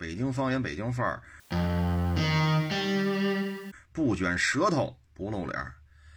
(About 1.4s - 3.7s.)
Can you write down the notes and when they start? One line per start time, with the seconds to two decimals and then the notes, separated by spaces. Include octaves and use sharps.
1.52 F2
2.16 D#3
2.71 G3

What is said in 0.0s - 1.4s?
北京方言北京范儿，